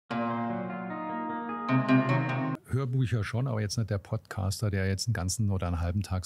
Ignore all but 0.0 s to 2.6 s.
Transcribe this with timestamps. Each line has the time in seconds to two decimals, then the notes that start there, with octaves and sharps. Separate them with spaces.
0.11 A#2 A#3
0.30 C5
0.50 F#3
0.70 F4
0.90 D#4
1.09 A#3
1.30 A#3
1.49 G#4
1.68 C3 G#3
1.88 C3 F4
2.09 D#3 F#3
2.28 C3 C4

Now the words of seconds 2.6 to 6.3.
Hörbücher schon, aber jetzt nicht der Podcaster, der jetzt einen ganzen oder einen halben Tag